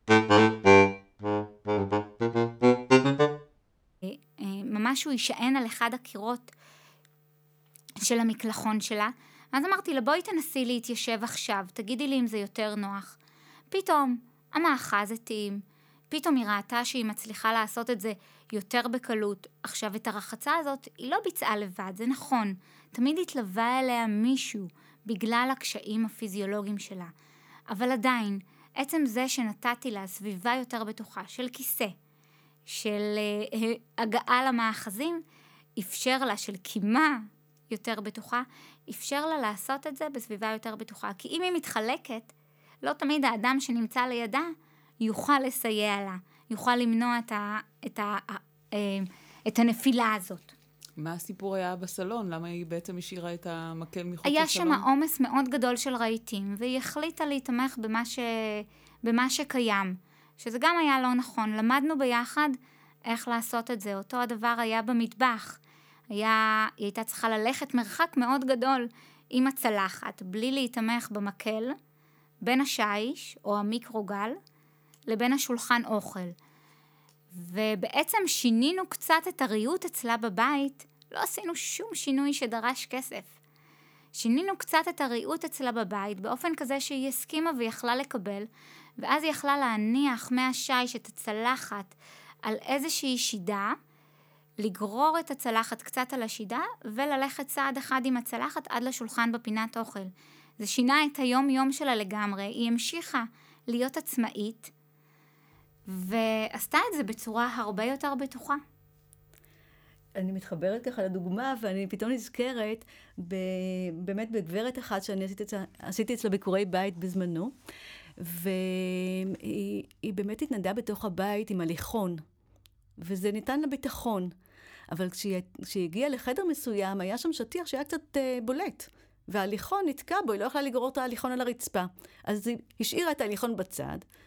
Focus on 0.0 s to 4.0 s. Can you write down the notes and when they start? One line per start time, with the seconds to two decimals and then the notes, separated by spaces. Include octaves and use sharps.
0.09 A2
0.30 G#2
0.38 A2
0.65 G2
1.22 G#2
1.67 G#2
1.78 G2
1.92 G#2
2.21 A#2
2.34 A#2
2.62 B2
2.91 C3
3.04 C#3
3.19 D3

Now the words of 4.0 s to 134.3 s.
אה, ממש הוא יישען על אחד הקירות של המקלחון שלה. אז אמרתי לה, בואי תנסי להתיישב עכשיו, תגידי לי אם זה יותר נוח. פתאום המאחז התאים, פתאום היא ראתה שהיא מצליחה לעשות את זה יותר בקלות. עכשיו, את הרחצה הזאת היא לא ביצעה לבד, זה נכון. תמיד התלווה אליה מישהו בגלל הקשיים הפיזיולוגיים שלה. אבל עדיין, עצם זה שנתתי לה סביבה יותר בטוחה של כיסא, של uh, הגעה למאחזים, אפשר לה, של קימה יותר בטוחה, אפשר לה לעשות את זה בסביבה יותר בטוחה. כי אם היא מתחלקת, לא תמיד האדם שנמצא לידה יוכל לסייע לה, יוכל למנוע את, ה, את, ה, אה, את הנפילה הזאת. מה הסיפור היה בסלון? למה היא בעצם השאירה את המקל מחוץ היה לסלון? היה שם עומס מאוד גדול של רהיטים, והיא החליטה להתמך במה, ש... במה שקיים, שזה גם היה לא נכון. למדנו ביחד איך לעשות את זה. אותו הדבר היה במטבח. היה... היא הייתה צריכה ללכת מרחק מאוד גדול עם הצלחת, בלי להתמך במקל, בין השיש או המיקרוגל לבין השולחן אוכל. ובעצם שינינו קצת את הריהוט אצלה בבית, לא עשינו שום שינוי שדרש כסף. שינינו קצת את הריהוט אצלה בבית באופן כזה שהיא הסכימה ויכלה לקבל, ואז היא יכלה להניח מהשיש את הצלחת על איזושהי שידה, לגרור את הצלחת קצת על השידה, וללכת צעד אחד עם הצלחת עד לשולחן בפינת אוכל. זה שינה את היום-יום שלה לגמרי, היא המשיכה להיות עצמאית, ועשתה את זה בצורה הרבה יותר בטוחה. אני מתחברת ככה לדוגמה, ואני פתאום נזכרת ב, באמת בגברת אחת שאני עשיתי, אצלה ביקורי בית בזמנו, והיא באמת התנדה בתוך הבית עם הליכון, וזה ניתן לה ביטחון. אבל כשהיא, כשהיא הגיעה לחדר מסוים, היה שם שטיח שהיה קצת uh, בולט. וההליכון נתקע בו, היא לא יכלה לגרור את ההליכון על הרצפה. אז היא השאירה את ההליכון בצד,